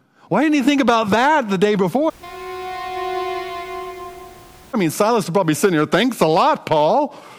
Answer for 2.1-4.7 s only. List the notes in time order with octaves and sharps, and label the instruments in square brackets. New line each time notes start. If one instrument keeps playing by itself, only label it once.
[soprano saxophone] F4 [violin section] F#4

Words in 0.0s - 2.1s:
Why didn't he think about that the day before?